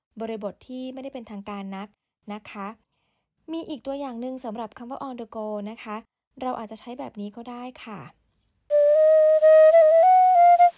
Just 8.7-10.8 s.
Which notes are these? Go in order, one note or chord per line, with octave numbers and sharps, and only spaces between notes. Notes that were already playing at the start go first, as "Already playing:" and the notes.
Already playing: D5
D#5
D#5
E5
D#5
E5
F#5
F5
F5